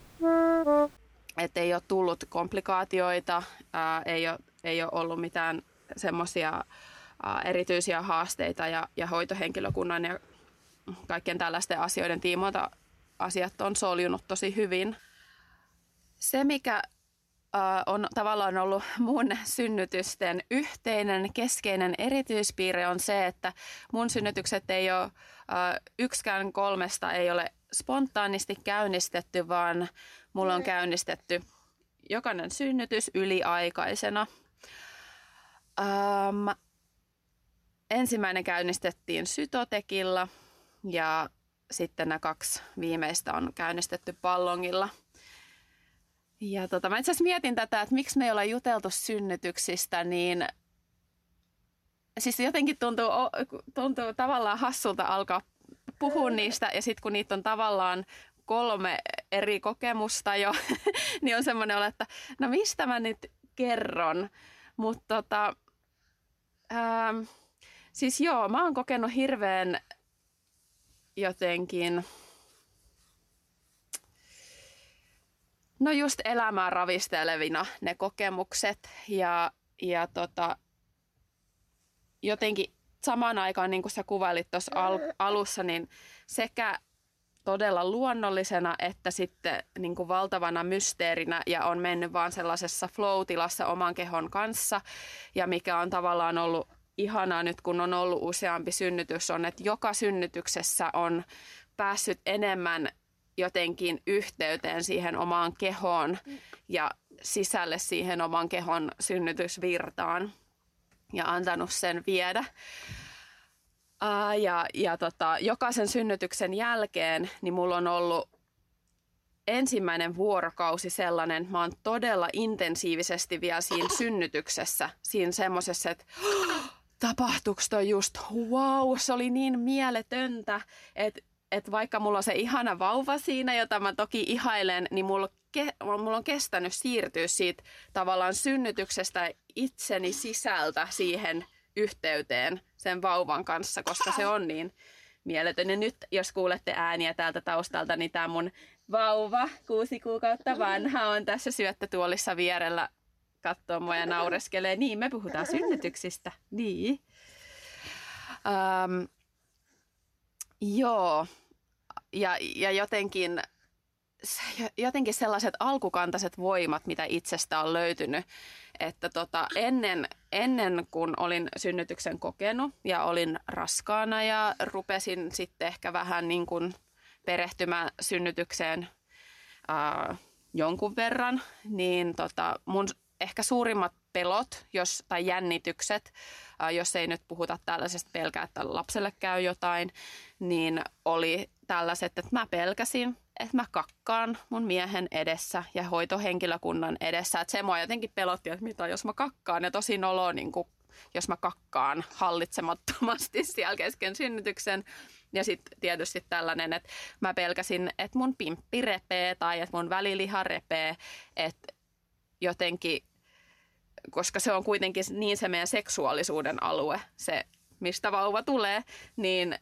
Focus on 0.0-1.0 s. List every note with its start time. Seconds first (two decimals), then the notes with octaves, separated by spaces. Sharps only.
0.20 E4
0.65 D4